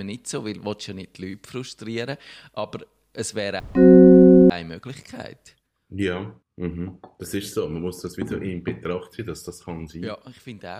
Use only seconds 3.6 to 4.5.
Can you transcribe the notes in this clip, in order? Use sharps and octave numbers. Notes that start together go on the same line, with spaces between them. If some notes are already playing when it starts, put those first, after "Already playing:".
F#3 C4 F#4 C5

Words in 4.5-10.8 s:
eine Möglichkeit. Ja, mhm. das ist so. Man muss das wieder in Betracht ziehen, dass das kann sein. Ja, ich finde